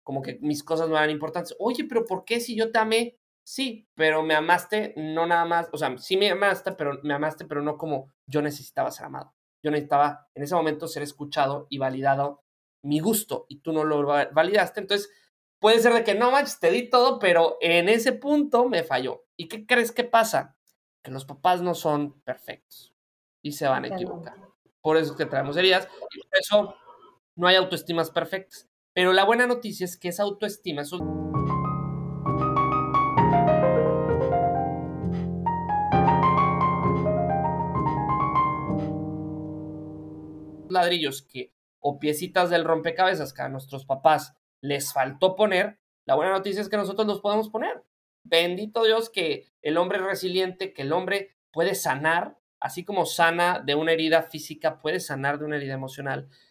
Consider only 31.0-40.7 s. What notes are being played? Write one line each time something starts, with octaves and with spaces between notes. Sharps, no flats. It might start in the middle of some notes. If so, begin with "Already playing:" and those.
Already playing: F2 D#3
C#2 C#3 F3 C#6
C6
D#6
C2 C3 D#3 C#6
D#6
C#6
D#6
C#6
D#2 C#3 F3 A#5
F5
D#5
C5
A#4
C5
F2 C3 D#3 A#4
C5
F5
F5
G5
F2 C3 F3
A#5
G#5
F2 C#3 F3 G5
A#5
C6
C#6
C6
F2 C#3 F3 C6
D#5
F5
G5
A#5
A#5
C#2 C3 D#3 C6
A#5
G#5
C6
C#6
C6
G2 D#3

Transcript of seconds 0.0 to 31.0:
como que mis cosas no eran importantes. Oye, pero ¿por qué si yo te amé? Sí, pero me amaste no nada más, o sea, sí me amaste, pero me amaste, pero no como yo necesitaba ser amado. Yo necesitaba en ese momento ser escuchado y validado mi gusto y tú no lo validaste. Entonces, puede ser de que no manches, te di todo, pero en ese punto me falló. ¿Y qué crees que pasa? Que los papás no son perfectos y se van a equivocar. Por eso es que traemos heridas y por eso no hay autoestimas perfectas. Pero la buena noticia es que esa autoestima, esos